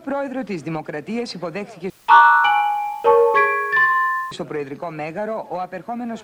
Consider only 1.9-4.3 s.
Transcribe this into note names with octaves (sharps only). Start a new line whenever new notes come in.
A5 A#5 C#6 D6 E6 F#6
G#5 A5 D7 F#7
A#4 C#5 A5 C#6
G#4 C#6 G#6 B6 D7
C6 A6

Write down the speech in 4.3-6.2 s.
στο Προεδρικό Μέγαρο ο απερχόμενος